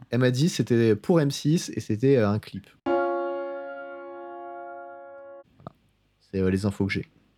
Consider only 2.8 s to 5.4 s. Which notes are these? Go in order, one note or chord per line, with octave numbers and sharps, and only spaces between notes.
C#4 F4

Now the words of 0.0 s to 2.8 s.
elle m'a dit c'était pour M6 et c'était un clip.